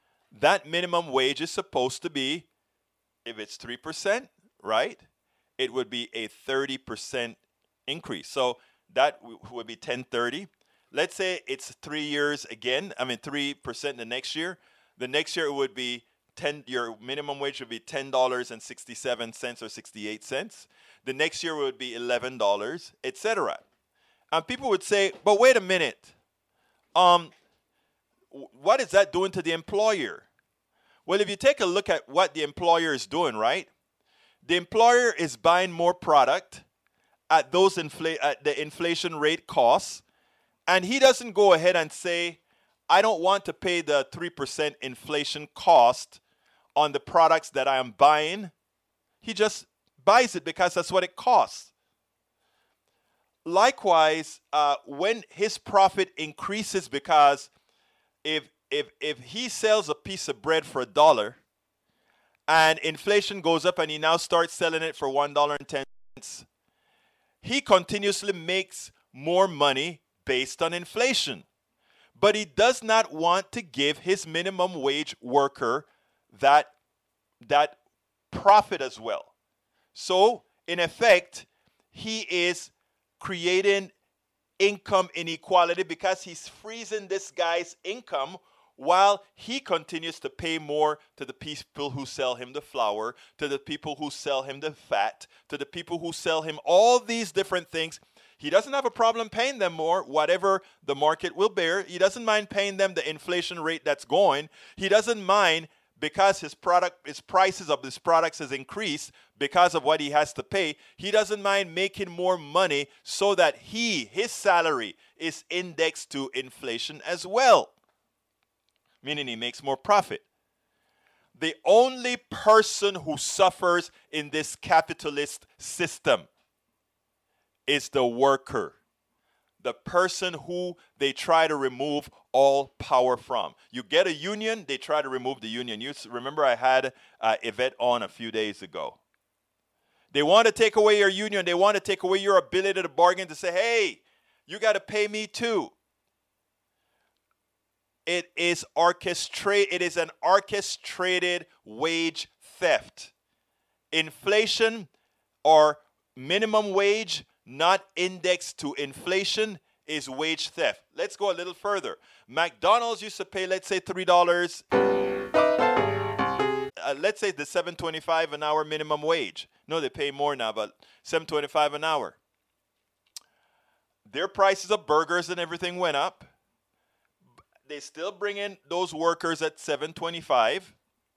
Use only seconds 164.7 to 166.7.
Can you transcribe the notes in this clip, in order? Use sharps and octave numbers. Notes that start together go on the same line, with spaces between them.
C#2 G3 B3 B4
D#4 B4 D#5 E5 D6
B3 A4 C5 F5 A5
G#1 G3 G#4
C2
C3 G#4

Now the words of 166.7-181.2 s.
Uh, let's say the seven twenty-five an hour minimum wage. No, they pay more now, but seven twenty-five an hour. Their prices of burgers and everything went up. They still bring in those workers at seven twenty-five,